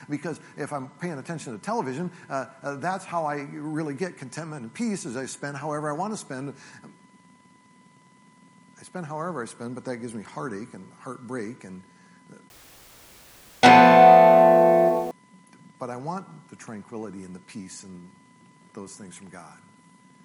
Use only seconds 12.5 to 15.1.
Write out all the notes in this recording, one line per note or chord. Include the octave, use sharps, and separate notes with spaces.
F3 A3 B3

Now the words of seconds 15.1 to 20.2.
but I want the tranquility and the peace and those things from God.